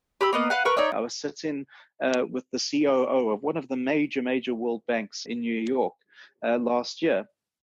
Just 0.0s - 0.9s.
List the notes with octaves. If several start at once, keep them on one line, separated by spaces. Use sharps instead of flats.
G4 B5 E6
A#3 B3 D#5
B4 F5 F#5
A#4 B4 C#6
D#4 C#5 D5 E5